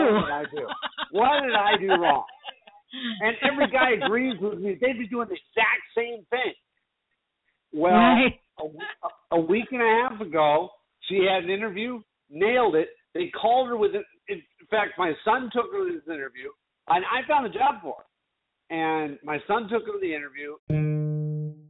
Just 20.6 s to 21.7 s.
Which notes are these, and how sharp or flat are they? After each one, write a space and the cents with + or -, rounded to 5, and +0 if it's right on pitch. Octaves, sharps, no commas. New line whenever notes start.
D#3 -45